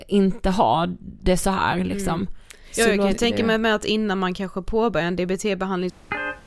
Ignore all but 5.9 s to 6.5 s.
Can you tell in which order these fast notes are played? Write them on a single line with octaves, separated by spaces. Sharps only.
G#4 D4 C5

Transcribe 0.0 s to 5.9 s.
inte ha det så här liksom. Ja, jag kan tänka mig med att innan man kanske påbörjar en DBT-behandling